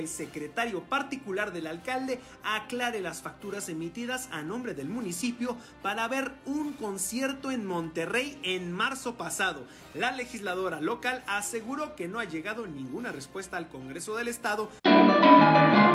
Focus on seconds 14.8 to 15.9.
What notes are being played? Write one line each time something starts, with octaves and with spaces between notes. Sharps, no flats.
G3 A#3 D4 E4 F#4
D5
C#4 D4 D#5 B5
D#2 A2 G#5
D#2 D#3 D5
C#3 G#3 F4 C#5 D5 C6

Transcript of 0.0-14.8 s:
el secretario particular del alcalde aclare las facturas emitidas a nombre del municipio para ver un concierto en Monterrey en marzo pasado. La legisladora local aseguró que no ha llegado ninguna respuesta al Congreso del Estado